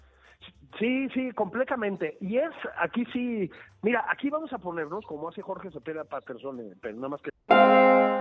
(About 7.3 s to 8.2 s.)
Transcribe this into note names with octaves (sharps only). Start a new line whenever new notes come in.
G#3 C4 F5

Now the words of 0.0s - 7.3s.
Sí, sí, completamente. Y es, aquí sí, mira, aquí vamos a ponernos, como hace Jorge Cepeda Patterson, eh, pero nada más que